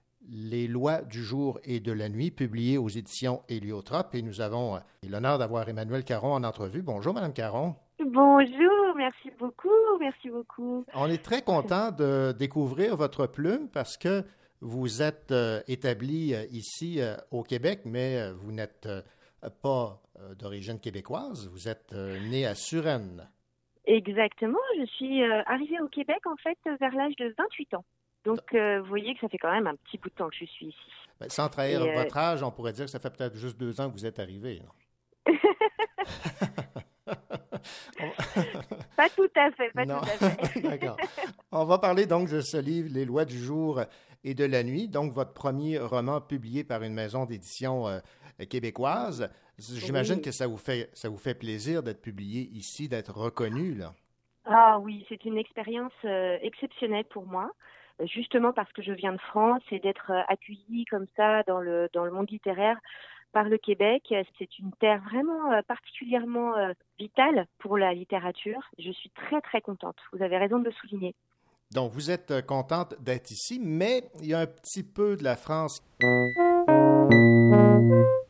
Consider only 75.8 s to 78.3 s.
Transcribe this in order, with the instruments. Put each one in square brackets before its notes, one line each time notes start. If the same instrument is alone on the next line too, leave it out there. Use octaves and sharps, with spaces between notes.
[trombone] B2 [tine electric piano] B6
[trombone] F4
[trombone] C#3 [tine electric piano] D#4
[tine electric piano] A#2 B6
[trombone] G#3
C5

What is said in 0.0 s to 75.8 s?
Les lois du jour et de la nuit, publié aux éditions Héliotrope. Et nous avons l'honneur d'avoir Emmanuel Caron en entrevue. Bonjour, Madame Caron. Bonjour, merci beaucoup, merci beaucoup. On est très content de découvrir votre plume parce que vous êtes euh, établi euh, ici euh, au Québec, mais vous n'êtes pas d'origine québécoise. Vous êtes né à Suresnes. Exactement. Je suis arrivée au Québec en fait vers l'âge de 28 ans. Donc, vous voyez que ça fait quand même un petit bout de temps que je suis ici. Ben, sans trahir votre âge, on pourrait dire que ça fait peut-être juste deux ans que vous êtes arrivé. pas tout à fait, pas tout à fait. D'accord. On va parler donc de ce livre, Les lois du jour et de la nuit, donc votre premier roman publié par une maison d'édition euh, québécoise. J'imagine que ça vous fait ça vous fait plaisir d'être publié ici, d'être reconnu là. Ah oui, c'est une expérience euh, exceptionnelle pour moi justement parce que je viens de France et d'être euh, accueillie comme ça dans le dans le monde littéraire par le Québec. C'est une terre vraiment euh, particulièrement euh, vitale pour la littérature. Je suis très très contente. Vous avez raison de le souligner. Donc, vous êtes contente d'être ici, mais il y a un petit peu de la France